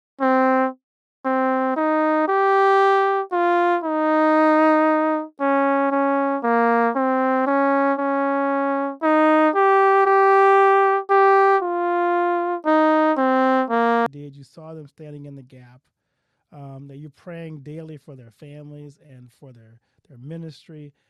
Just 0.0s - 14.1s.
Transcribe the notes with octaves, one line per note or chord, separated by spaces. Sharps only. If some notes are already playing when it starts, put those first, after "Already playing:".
C4
C4
D#4
G4
F4
D#4
C#4
C#4
A#3
C4
C#4
C#4
D#4
G4
G4
G4
F4
D#4
C4
A#3